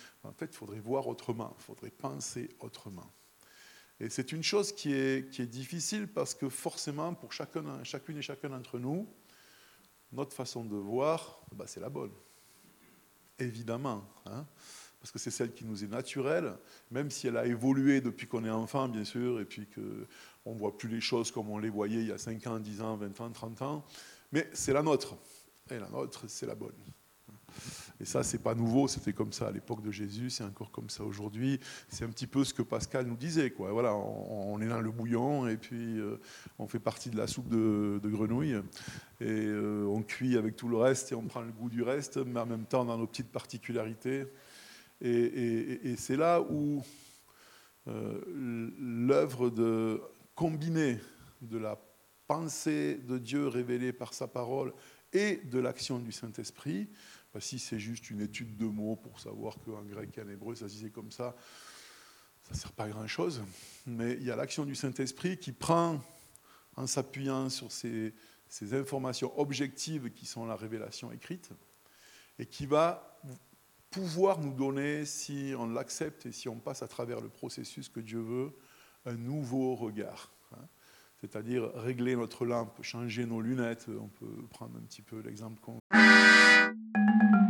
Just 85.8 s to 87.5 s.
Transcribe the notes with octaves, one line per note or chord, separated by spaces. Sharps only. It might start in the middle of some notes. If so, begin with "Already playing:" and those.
G3 A3 B3 D#4 G4 B4
G#3
A3
G#3
G3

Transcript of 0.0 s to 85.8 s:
en fait, il faudrait voir autrement, il faudrait penser autrement. Et c'est une chose qui est, difficile parce que forcément, pour chacun, chacune et chacun d'entre nous, notre façon de voir, ben, c'est la bonne. Évidemment. Hein parce que c'est celle qui nous est naturelle, même si elle a évolué depuis qu'on est enfant, bien sûr, et puis qu'on ne voit plus les choses comme on les voyait il y a 5 ans, 10 ans, 20 ans, 30 ans. Mais c'est la nôtre. Et la nôtre, c'est la bonne. Et ça, c'est pas nouveau, c'était comme ça à l'époque de Jésus, c'est encore comme ça aujourd'hui. C'est un petit peu ce que Pascal nous disait. Voilà, on, est dans le bouillon et puis euh, on fait partie de la soupe de, grenouille et euh, on cuit avec tout le reste et on prend le goût du reste, mais en même temps dans nos petites particularités. Et, c'est là où euh, l'œuvre de combiner de la pensée de Dieu révélée par sa parole et de l'action du Saint-Esprit, bah, si c'est juste une étude de mots pour savoir qu'en grec et en hébreu ça se disait comme ça, ça ne sert pas à grand-chose. Mais il y a l'action du Saint-Esprit qui prend, en s'appuyant sur ces informations objectives qui sont la révélation écrite, et qui va pouvoir nous donner, si on l'accepte et si on passe à travers le processus que Dieu veut, un nouveau regard. Hein. C'est-à-dire régler notre lampe, changer nos lunettes, on peut prendre un petit peu l'exemple qu'on